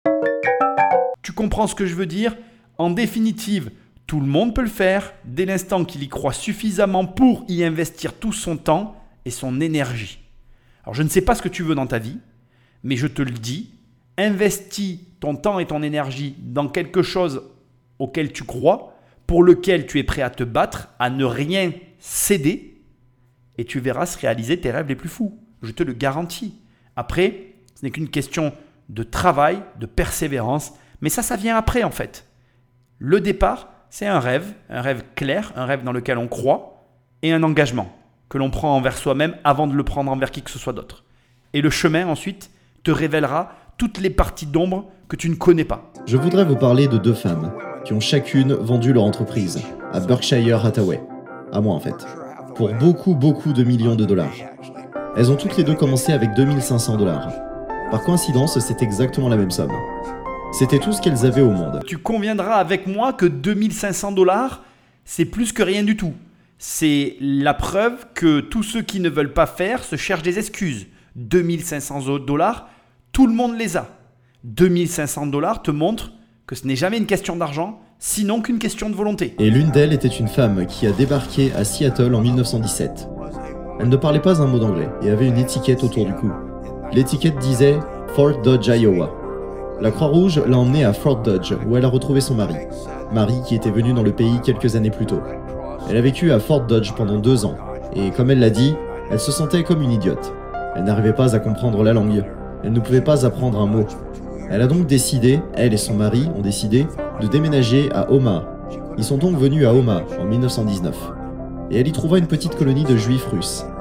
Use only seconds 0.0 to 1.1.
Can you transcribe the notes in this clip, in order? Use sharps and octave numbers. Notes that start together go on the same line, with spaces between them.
D#4 C#5 E5
A#4 C#5 A6
B4 G5 G#6 A#6 C#7 D7
C#4 D5 G5 E6
D5 G5 A5 G#6 D7
B4 C5 F#5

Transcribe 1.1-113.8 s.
Tu comprends ce que je veux dire? En définitive, tout le monde peut le faire dès l'instant qu'il y croit suffisamment pour y investir tout son temps et son énergie. Alors je ne sais pas ce que tu veux dans ta vie, mais je te le dis, investis ton temps et ton énergie dans quelque chose auquel tu crois, pour lequel tu es prêt à te battre, à ne rien céder, et tu verras se réaliser tes rêves les plus fous. Je te le garantis. Après, ce n'est qu'une question de travail, de persévérance, mais ça, ça vient après en fait. Le départ, c'est un rêve, un rêve clair, un rêve dans lequel on croit, et un engagement que l'on prend envers soi-même avant de le prendre envers qui que ce soit d'autre. Et le chemin ensuite te révélera toutes les parties d'ombre que tu ne connais pas. Je voudrais vous parler de deux femmes, qui ont chacune vendu leur entreprise à Berkshire Hathaway, à moi en fait, pour beaucoup beaucoup de millions de dollars. Elles ont toutes les deux commencé avec 2500 dollars. Par coïncidence, c'est exactement la même somme. C'était tout ce qu'elles avaient au monde. Tu conviendras avec moi que 2500 dollars, c'est plus que rien du tout. C'est la preuve que tous ceux qui ne veulent pas faire se cherchent des excuses. 2500 dollars, tout le monde les a. 2500 dollars te montrent que ce n'est jamais une question d'argent, sinon qu'une question de volonté. Et l'une d'elles était une femme qui a débarqué à Seattle en 1917. Elle ne parlait pas un mot d'anglais et avait une étiquette autour du cou. L'étiquette disait Fort Dodge, Iowa. La Croix-Rouge l'a emmenée à Fort Dodge, où elle a retrouvé son mari. Mari qui était venu dans le pays quelques années plus tôt. Elle a vécu à Fort Dodge pendant deux ans, et comme elle l'a dit, elle se sentait comme une idiote. Elle n'arrivait pas à comprendre la langue. Elle ne pouvait pas apprendre un mot. Elle a donc décidé, elle et son mari ont décidé, de déménager à Omaha. Ils sont donc venus à Omaha en 1919. Et elle y trouva une petite colonie de juifs russes.